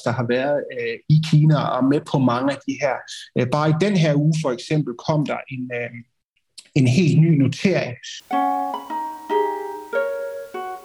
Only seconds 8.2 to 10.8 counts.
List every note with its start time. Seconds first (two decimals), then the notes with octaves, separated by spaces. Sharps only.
8.31 C#4 F#5
8.74 B5
8.90 D#4
9.29 D#4 G4 G#4
9.93 A#4 C#5
10.54 F#4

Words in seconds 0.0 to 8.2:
der har været øh, i Kina og med på mange af de her. Øh, bare i den her uge for eksempel kom der en, øh, en helt ny notering